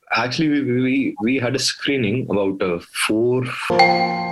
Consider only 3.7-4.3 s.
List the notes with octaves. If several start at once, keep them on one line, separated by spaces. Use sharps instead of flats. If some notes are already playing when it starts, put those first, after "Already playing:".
Already playing: F3 A#3 F4 C5
G5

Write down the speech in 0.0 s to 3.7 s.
actually, we, we we had a screening about uh, four